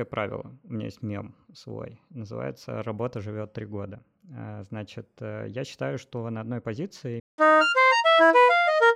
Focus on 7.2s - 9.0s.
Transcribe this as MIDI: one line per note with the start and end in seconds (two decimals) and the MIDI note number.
7.40 7.60 63
7.61 7.72 89
7.76 7.91 72
7.92 8.00 82
8.05 8.19 76
8.20 8.30 64
8.34 8.48 71
8.49 8.67 77
8.67 8.78 75
8.81 8.89 70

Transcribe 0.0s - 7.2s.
правило, у меня есть мем свой, называется «Работа живет три года». А, значит, э, я считаю, что на одной позиции